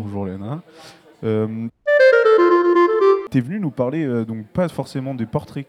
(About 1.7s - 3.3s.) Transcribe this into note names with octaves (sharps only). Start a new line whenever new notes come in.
D5
C5
A#4
A4
F4
F4
F4
F4
A4
G4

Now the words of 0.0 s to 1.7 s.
Bonjour Léna. Euh,